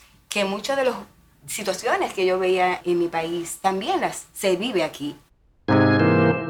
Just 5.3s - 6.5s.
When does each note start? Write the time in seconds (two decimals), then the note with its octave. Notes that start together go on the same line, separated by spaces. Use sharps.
5.68 G#2 C3 G#3 C4 G#5
6.00 E3 A#3 C5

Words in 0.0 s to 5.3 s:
que muchas de las situaciones que yo veía en mi país también las se vive aquí.